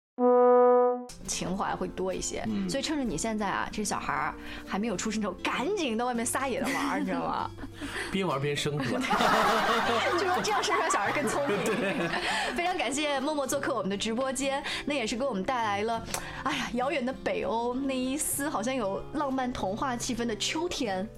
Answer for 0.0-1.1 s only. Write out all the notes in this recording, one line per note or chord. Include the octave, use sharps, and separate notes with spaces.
B3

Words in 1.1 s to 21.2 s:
情怀会多一些，所以趁着你现在啊，这小孩儿还没有出生的时候，赶紧到外面撒野的玩，你知道吗？边玩边生，是吧？就说这样生出来小孩更聪明。非常感谢默默做客我们的直播间，那也是给我们带来了，哎呀，遥远的北欧那一丝好像有浪漫童话气氛的秋天。